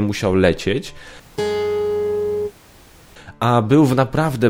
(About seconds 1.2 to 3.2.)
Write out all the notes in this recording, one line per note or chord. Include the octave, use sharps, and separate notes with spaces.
F#2 G#3 G#4 A4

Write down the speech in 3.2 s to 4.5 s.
a był w naprawdę